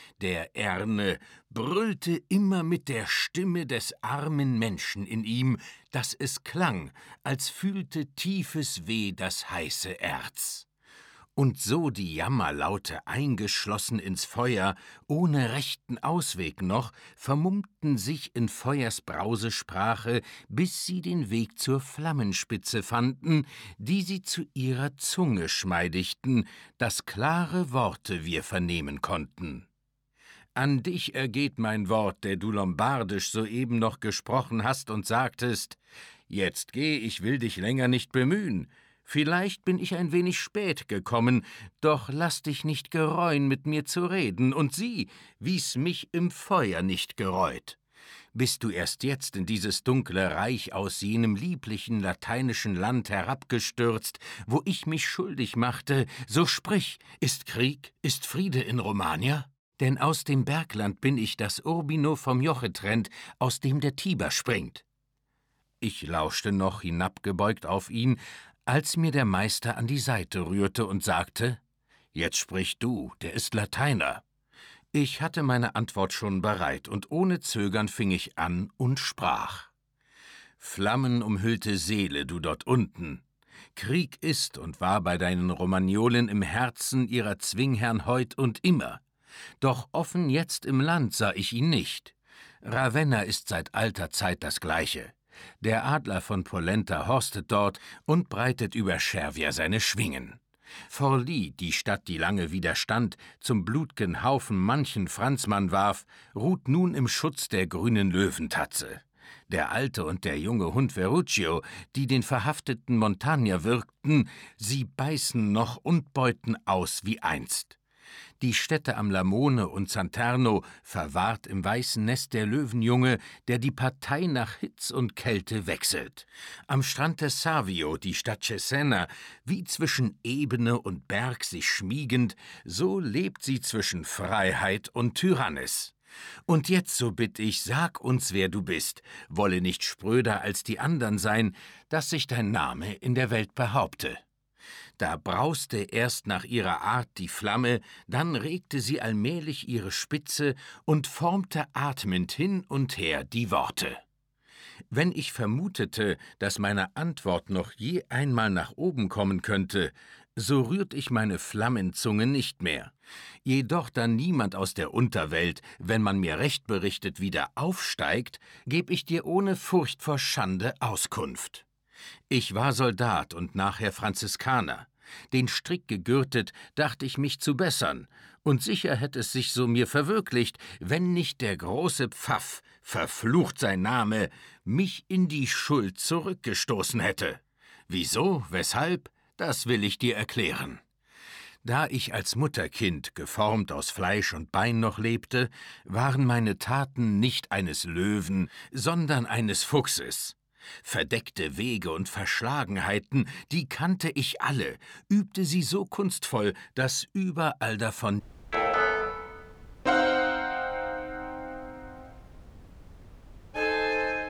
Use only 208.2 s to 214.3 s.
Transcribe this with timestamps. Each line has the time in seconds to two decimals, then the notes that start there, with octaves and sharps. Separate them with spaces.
208.53 D#2 A3 E4
208.74 F#2 B3 A4
209.85 C4 D#4 C5 F5 F#5
213.55 D#4 A4 C5 G#5